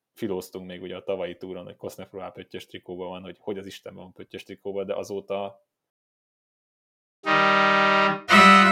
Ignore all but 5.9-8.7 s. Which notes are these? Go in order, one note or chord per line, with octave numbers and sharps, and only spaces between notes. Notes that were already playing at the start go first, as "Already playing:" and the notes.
D#3 G3 D#4
G3 F4 D#5 E5 F#5